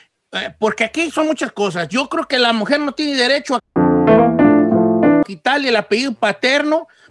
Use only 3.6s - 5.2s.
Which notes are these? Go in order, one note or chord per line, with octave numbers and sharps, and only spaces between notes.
F2 D3 F3
E2 E3 A3
A#3
F3 D4
A2
A2 F3
E3 D4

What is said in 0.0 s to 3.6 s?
eh, porque aquí son muchas cosas, yo creo que la mujer no tiene derecho a